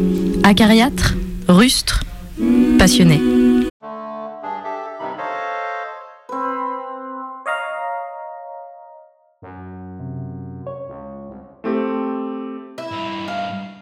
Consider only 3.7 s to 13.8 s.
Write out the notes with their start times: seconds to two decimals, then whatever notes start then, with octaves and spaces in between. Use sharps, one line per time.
3.82 D3 A3
4.43 G2 D4 G#4
4.64 G4 A4 E5
4.99 G2 C3 D#3 D#4 B5
5.18 A4 C5 C#5 D#5 F5
6.29 C4 B4
7.46 C#5 D#5 F5 A#5
9.42 F#2
10.00 C3
10.67 C#5
10.88 C#2
11.29 C2
11.64 A3 C4 G4
12.78 E4
12.92 G2 D#4
13.28 F5